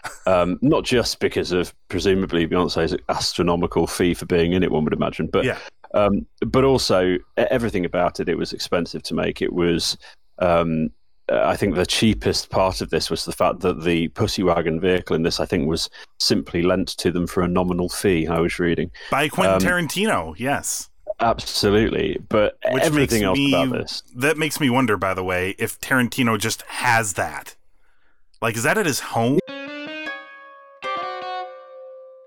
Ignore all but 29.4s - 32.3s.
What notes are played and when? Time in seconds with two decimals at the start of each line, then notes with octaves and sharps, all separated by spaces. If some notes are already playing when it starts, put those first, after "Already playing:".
Already playing: C5
29.49 C#4
29.68 D4
29.87 D#4
30.06 C#5 D#5
30.84 G4 C5 D5
30.97 F4
31.03 F#4
31.22 F#4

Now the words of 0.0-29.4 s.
um, not just because of presumably Beyonce's astronomical fee for being in it, one would imagine, but Yeah. Um, but also everything about it. It was expensive to make. It was, um, uh, I think, the cheapest part of this was the fact that the Pussy Wagon vehicle in this, I think, was simply lent to them for a nominal fee. I was reading By Quentin um, Tarantino. Yes. absolutely, but Which everything else me, about this. That makes me wonder, by the way, if Tarantino just has that. Like, is that at his home?